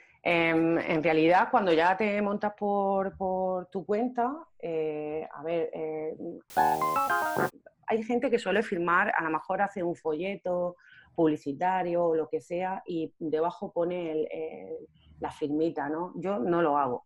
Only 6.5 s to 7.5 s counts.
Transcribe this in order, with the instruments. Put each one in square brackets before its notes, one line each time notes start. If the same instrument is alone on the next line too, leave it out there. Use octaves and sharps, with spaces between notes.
[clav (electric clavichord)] D#2 [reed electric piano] F#5 G#5 A5
[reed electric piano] C6
[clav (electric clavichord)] C#4 [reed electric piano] E6
[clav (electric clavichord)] F4 G#4 [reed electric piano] G6
[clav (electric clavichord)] D#4 F5
G1 D2 F3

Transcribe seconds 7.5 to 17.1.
hay gente que suele firmar, a lo mejor hace un folleto publicitario o lo que sea y debajo pone la firmita, ¿no? Yo no lo hago.